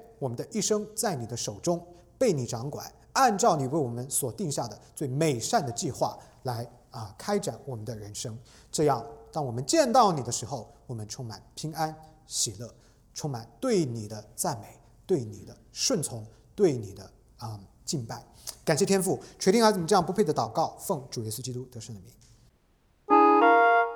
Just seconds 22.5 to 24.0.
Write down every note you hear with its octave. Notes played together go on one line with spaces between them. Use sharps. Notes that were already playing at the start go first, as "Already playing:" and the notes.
D4 E4 G#4 A5
A#4 F5 A#5 C#6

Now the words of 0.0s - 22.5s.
我们的一生在你的手中。被你掌管，按照你为我们所定下的最美善的计划来啊开展我们的人生。这样，当我们见到你的时候，我们充满平安喜乐，充满对你的赞美，对你的顺从，对你的啊敬拜。感谢天父垂听孩子们这样不配的祷告，奉主耶稣基督得胜的名，